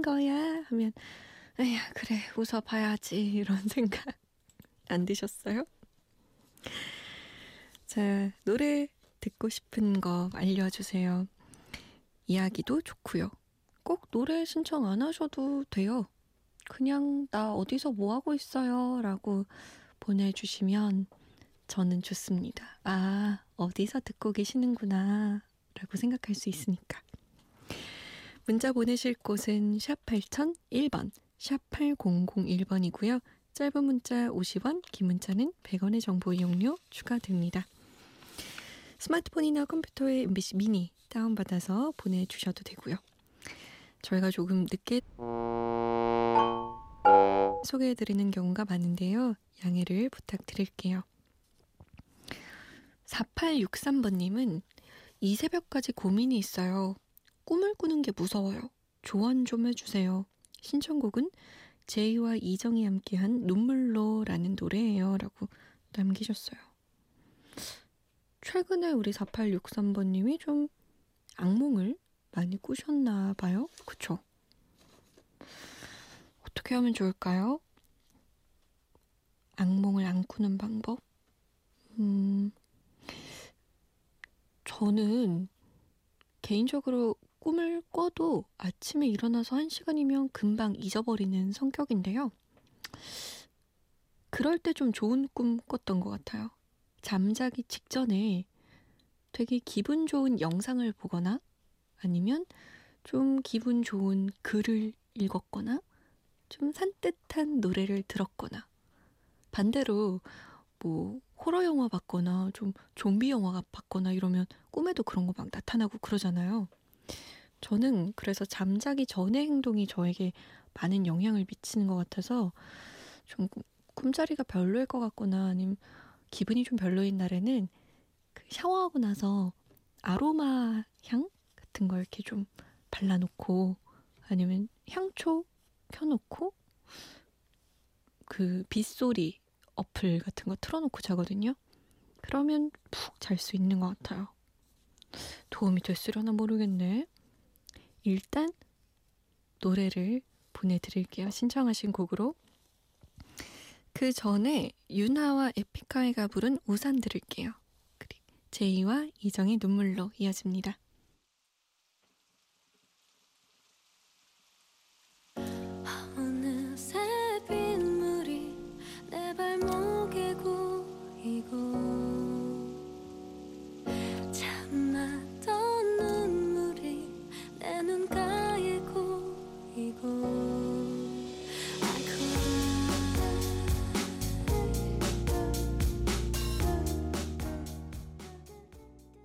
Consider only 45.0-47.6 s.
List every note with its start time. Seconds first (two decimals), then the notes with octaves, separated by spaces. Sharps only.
45.20 A#2
46.35 A5 C#6
47.05 G2 B4 C5 G#5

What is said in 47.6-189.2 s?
소개해드리는 경우가 많은데요. 양해를 부탁드릴게요. 4863번님은 이 새벽까지 고민이 있어요. 꿈을 꾸는 게 무서워요. 조언 좀 해주세요. 신청곡은 제이와 이정이 함께한 눈물로라는 노래예요. 라고 남기셨어요. 최근에 우리 4863번님이 좀 악몽을 많이 꾸셨나 봐요. 그쵸? 어떻게 하면 좋을까요? 악몽을 안 꾸는 방법? 음, 저는 개인적으로 꿈을 꿔도 아침에 일어나서 한 시간이면 금방 잊어버리는 성격인데요. 그럴 때좀 좋은 꿈 꿨던 것 같아요. 잠자기 직전에 되게 기분 좋은 영상을 보거나 아니면 좀 기분 좋은 글을 읽었거나 좀 산뜻한 노래를 들었거나 반대로 뭐 호러 영화 봤거나 좀 좀비 영화 봤거나 이러면 꿈에도 그런 거막 나타나고 그러잖아요. 저는 그래서 잠자기 전의 행동이 저에게 많은 영향을 미치는 것 같아서 좀 꿈자리가 별로일 것 같거나 아니면 기분이 좀 별로인 날에는 그 샤워하고 나서 아로마 향 같은 걸 이렇게 좀 발라놓고 아니면 향초 켜놓고 그 빗소리 어플 같은 거 틀어놓고 자거든요. 그러면 푹잘수 있는 것 같아요. 도움이 됐으려나 모르겠네. 일단 노래를 보내드릴게요. 신청하신 곡으로. 그 전에 윤하와 에픽하이가 부른 우산 들을게요. 제이와 이정의 눈물로 이어집니다.